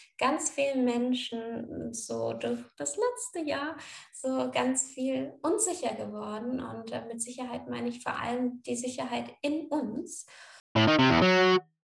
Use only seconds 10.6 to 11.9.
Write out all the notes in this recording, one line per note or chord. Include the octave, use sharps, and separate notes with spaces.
A2
D#3
C3
E2
F#3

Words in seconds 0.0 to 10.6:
ganz vielen Menschen so durch das letzte Jahr so ganz viel unsicher geworden. Und äh, mit Sicherheit meine ich vor allem die Sicherheit in uns.